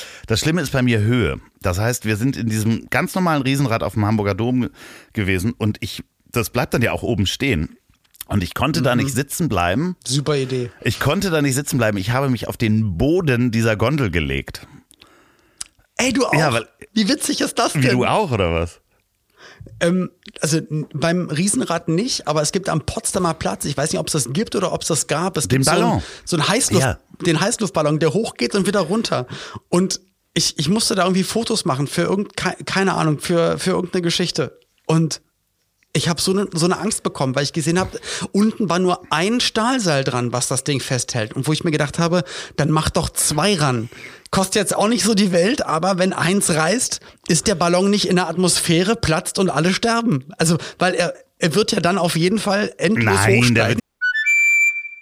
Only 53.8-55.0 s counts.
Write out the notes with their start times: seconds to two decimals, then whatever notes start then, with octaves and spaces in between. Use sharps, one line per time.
54.02 F#6
54.14 A6
54.25 D7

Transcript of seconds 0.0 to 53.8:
Das Schlimme ist bei mir Höhe. Das heißt, wir sind in diesem ganz normalen Riesenrad auf dem Hamburger Dom gewesen und ich, das bleibt dann ja auch oben stehen. Und ich konnte da nicht sitzen bleiben. Super Idee. Ich konnte da nicht sitzen bleiben. Ich habe mich auf den Boden dieser Gondel gelegt. Ey, du auch. Ja, weil- Wie witzig ist das Wie denn? du auch, oder was? Ähm, also beim Riesenrad nicht, aber es gibt am Potsdamer Platz, ich weiß nicht, ob es das gibt oder ob es das gab. Es Den gibt so Ballon. einen, so einen Heißluft, Ja. den Heißluftballon, der hochgeht und wieder runter. Und ich, ich musste da irgendwie Fotos machen für irgend, kei- keine Ahnung, für, für irgendeine Geschichte. Und ich habe so eine so eine Angst bekommen, weil ich gesehen habe, unten war nur ein Stahlseil dran, was das Ding festhält. Und wo ich mir gedacht habe, dann mach doch zwei ran. Kostet jetzt auch nicht so die Welt, aber wenn eins reißt, ist der Ballon nicht in der Atmosphäre, platzt und alle sterben. Also, weil er, er wird ja dann auf jeden Fall endlos Nein, hochsteigen, der wird